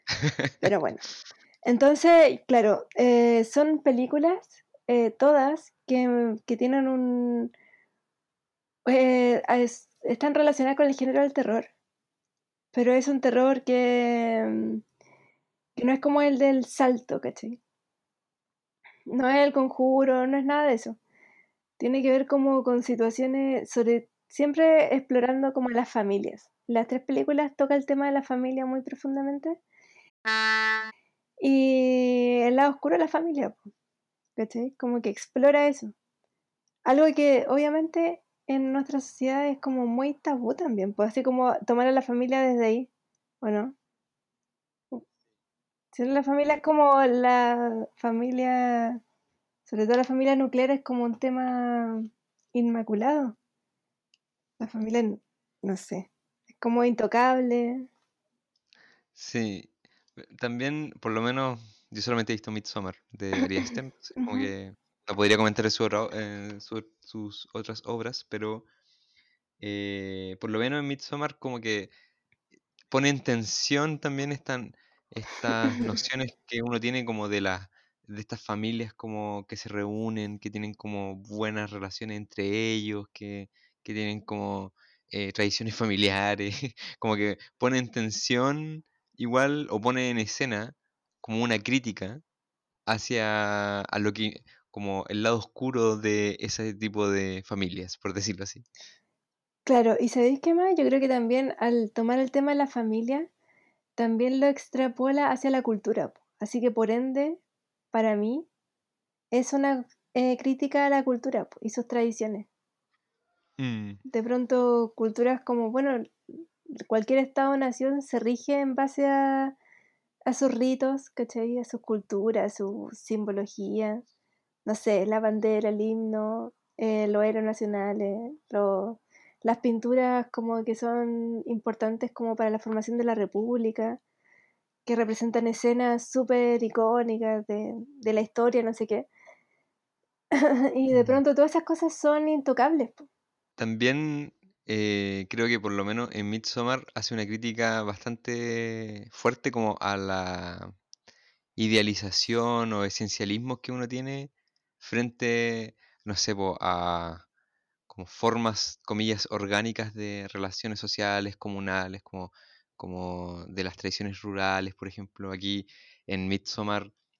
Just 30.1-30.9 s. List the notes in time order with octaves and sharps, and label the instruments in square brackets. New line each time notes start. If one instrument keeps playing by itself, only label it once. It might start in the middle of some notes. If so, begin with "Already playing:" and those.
[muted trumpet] A3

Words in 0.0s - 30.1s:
Pero bueno. Entonces, claro, eh, son películas, eh, todas, que, que tienen un... eh, es- están relacionadas con el género del terror. Pero es un terror que, que no es como el del salto, ¿cachai? No es el conjuro, no es nada de eso. Tiene que ver como con situaciones sobre siempre explorando como las familias. Las tres películas toca el tema de la familia muy profundamente